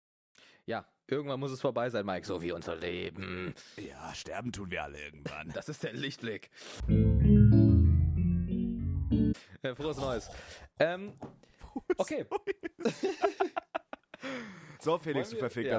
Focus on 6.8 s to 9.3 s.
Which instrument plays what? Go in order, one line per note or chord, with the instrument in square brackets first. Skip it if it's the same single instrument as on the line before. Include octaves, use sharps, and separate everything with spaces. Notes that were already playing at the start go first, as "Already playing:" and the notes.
Already playing: [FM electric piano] A#1
G#2 E3 A3 C4
C#2
C3 E3 G#3
A2
F3 G#3 C#4 E4
E2
C3 D#3
G1
F2 D3 F3
B2
F#3 A#3
G1
F2 C#3
C2
A#2 F#3 A3 D4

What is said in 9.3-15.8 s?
Äh, Frohes Neues. Ähm, okay. So, Felix, du verfickter ja.